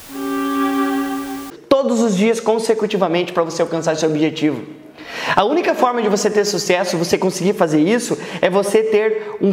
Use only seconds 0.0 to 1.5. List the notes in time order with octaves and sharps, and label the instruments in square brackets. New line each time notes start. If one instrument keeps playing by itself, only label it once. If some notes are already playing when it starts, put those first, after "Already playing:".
[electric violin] C#4 G4